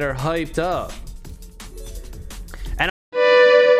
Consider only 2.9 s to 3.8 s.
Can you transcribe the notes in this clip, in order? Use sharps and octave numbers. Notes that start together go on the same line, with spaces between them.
B4 D5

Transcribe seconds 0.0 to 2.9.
are hyped up. And